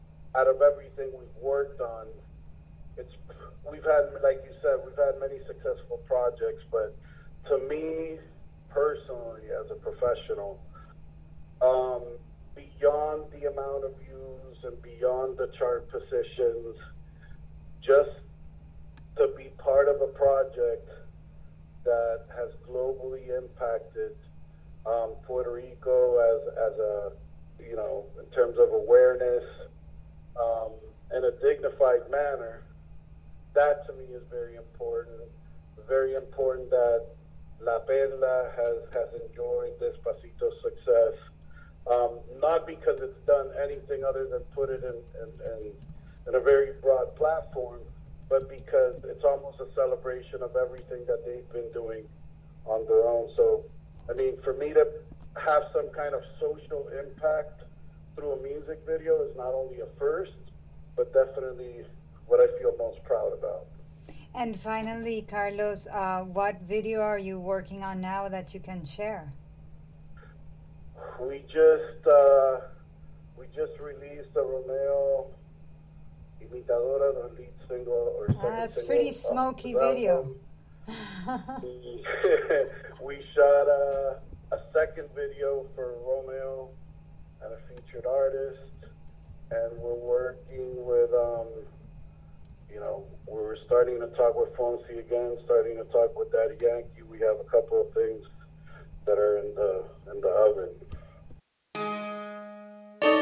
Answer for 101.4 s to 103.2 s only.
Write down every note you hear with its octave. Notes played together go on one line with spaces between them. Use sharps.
G#3
D#4 A4 C#5 D5